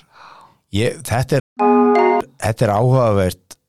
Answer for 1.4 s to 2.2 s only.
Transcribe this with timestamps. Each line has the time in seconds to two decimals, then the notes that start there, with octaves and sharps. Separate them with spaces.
1.59 G#3 B3 G#5
1.95 F#4 F5 A#5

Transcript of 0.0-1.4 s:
ég, þetta,